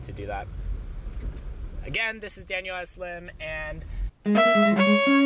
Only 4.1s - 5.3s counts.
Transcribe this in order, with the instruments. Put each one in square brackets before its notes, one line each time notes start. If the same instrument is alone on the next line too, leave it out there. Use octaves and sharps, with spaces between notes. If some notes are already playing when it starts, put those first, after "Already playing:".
[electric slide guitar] G#3
[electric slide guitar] A#3 [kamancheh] E5
[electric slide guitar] A#3
G#3
G#3
F3
[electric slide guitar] G3 [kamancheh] C#5
[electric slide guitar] G#3
C#4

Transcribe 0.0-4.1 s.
to do that. Again, this is Daniel S. Lim, and